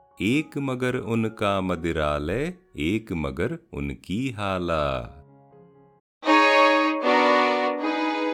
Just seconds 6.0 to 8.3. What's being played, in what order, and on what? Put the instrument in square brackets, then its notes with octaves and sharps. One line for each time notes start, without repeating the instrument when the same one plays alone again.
[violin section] D#4 G#4 C#5
B3 D4 F#4 A#4 D5
D#4 G#4 B4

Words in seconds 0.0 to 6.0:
एक मगर उनका मदिरालय, एक मगर उनकी हाला।